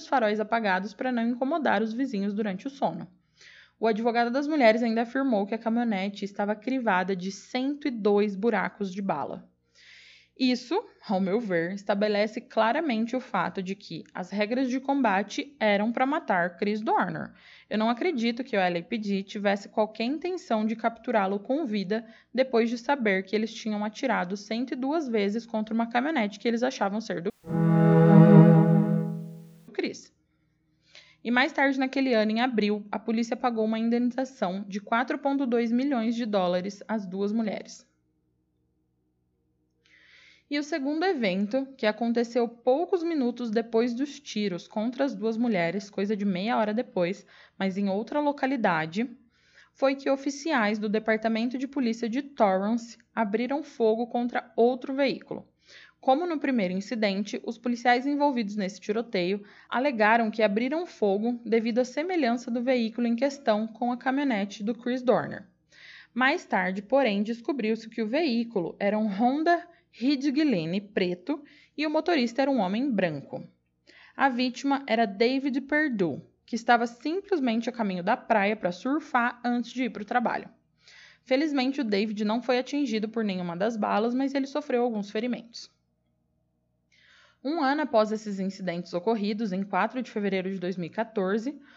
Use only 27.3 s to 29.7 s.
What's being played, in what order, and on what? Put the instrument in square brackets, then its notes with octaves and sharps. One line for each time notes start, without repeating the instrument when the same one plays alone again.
[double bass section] E3 G#3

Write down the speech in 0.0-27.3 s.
faróis apagados para não incomodar os vizinhos durante o sono. O advogado das mulheres ainda afirmou que a caminhonete estava crivada de 102 buracos de bala. Isso, ao meu ver, estabelece claramente o fato de que as regras de combate eram para matar Chris Dorner. Eu não acredito que o LAPD tivesse qualquer intenção de capturá-lo com vida depois de saber que eles tinham atirado 102 vezes contra uma caminhonete que eles achavam ser do